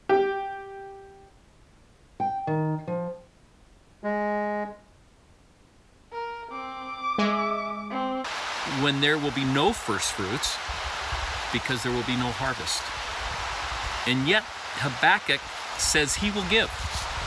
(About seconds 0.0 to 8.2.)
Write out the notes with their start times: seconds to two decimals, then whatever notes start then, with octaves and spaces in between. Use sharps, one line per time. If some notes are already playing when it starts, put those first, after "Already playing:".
0.09 G4
2.20 G5
2.47 D#3
2.88 F3
4.04 G#3
6.13 A#4
6.52 C4 D6
7.18 G#3 E5
7.90 C4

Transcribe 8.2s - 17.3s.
when there will be no first fruits because there will be no harvest. And yet, Habakkuk says he will give,